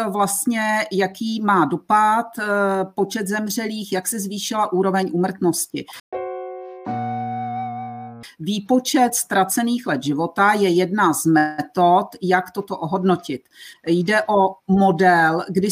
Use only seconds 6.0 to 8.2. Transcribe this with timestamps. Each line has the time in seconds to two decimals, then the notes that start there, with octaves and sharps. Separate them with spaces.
6.12 F#4 C5
6.86 A#2 F#5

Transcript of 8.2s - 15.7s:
Výpočet ztracených let života je jedna z metod, jak toto ohodnotit. Jde o model, kdy